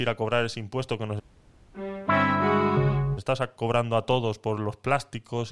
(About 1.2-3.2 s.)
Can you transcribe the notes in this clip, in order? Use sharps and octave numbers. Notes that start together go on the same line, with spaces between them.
G3
G2 D3 C4 C#4 E4 E5
G#3 F#4
G1 C#3